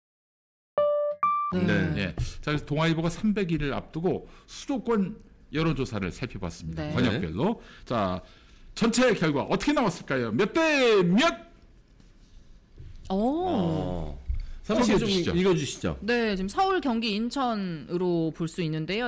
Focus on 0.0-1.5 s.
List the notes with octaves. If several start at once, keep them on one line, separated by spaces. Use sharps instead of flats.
D5
D6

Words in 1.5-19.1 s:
네. 네. 예. 자, 그래서 동아일보가 300일을 앞두고 수도권 여론조사를 살펴봤습니다. 네. 번역별로. 자, 전체 결과 어떻게 나왔을까요? 몇 대 몇? 오. 어. 사무씨 좀 읽어주시죠. 읽어주시죠. 네, 지금 서울, 경기, 인천으로 볼 수 있는데요.